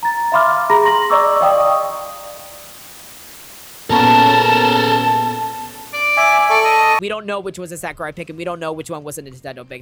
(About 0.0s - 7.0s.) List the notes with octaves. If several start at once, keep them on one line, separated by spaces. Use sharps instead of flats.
A#5 A6
E5 F5 B5 C6 D6 F6
G#4 A#5 B5 A#6
C6 A#6 F#7
D5 D#5 A#5 C#6 D6 E6
D5 D#5 F5 G5 C#6 D#6
A#2 B3 C#4 A4 A#4 A5
D5
E5 G#5 D6
A4 D5 C#6
D#5